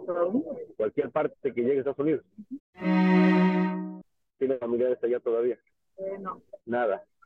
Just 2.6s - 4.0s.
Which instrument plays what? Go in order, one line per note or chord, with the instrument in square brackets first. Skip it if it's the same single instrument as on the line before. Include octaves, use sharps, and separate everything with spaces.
[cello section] F#3 D#4